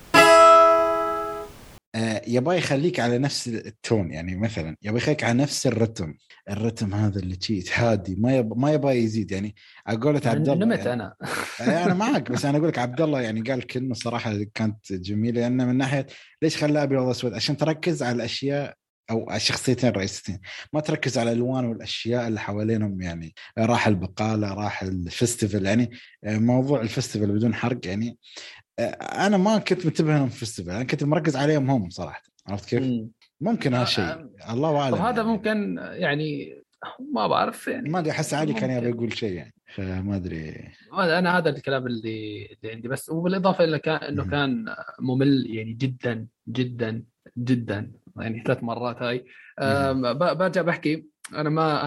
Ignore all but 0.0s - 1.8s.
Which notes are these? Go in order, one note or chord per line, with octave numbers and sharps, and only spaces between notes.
E4 G#4 E5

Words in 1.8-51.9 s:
آه، يبغى يخليك على نفس التون يعني مثلا يبغى يخليك على نفس الرتم الرتم هذا اللي شيء هادي ما يبغى ما يبغى يزيد يعني. أقول عبد الله نمت يعني. أنا. آه، أنا معك بس أنا أقول لك عبد الله يعني قال كلمة صراحة كانت جميلة لأنه من ناحية ليش خلاه ابيض واسود عشان تركز على الأشياء أو الشخصيتين الرئيسيتين ما تركز على الألوان والأشياء اللي حوالينهم يعني. راح البقالة راح الفستيفال يعني موضوع الفستيفال بدون حرق يعني. أنا ما كنت منتبه لهم في الفستيفال أنا كنت مركز عليهم هم صراحة عرفت كيف؟ مم. ممكن هالشيء آه، الله أعلم هذا يعني. ممكن يعني ما بعرف يعني ما أدري أحس علي كان. يبي يقول شيء يعني فما أدري أنا هذا الكلام اللي, اللي عندي بس وبالإضافة إلى كان إنه مم. كان ممل يعني جدا جدا جدا يعني ثلاث مرات هاي برجع بحكي أنا ما